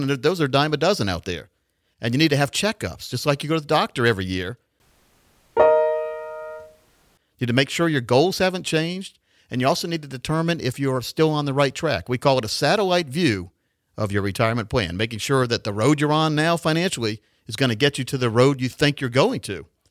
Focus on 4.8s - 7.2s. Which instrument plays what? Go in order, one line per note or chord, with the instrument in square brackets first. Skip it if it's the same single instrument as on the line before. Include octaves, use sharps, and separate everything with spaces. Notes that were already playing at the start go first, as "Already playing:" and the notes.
[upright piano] A#4 D#5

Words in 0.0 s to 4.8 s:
And those are dime a dozen out there. And you need to have checkups, just like you go to the doctor every year.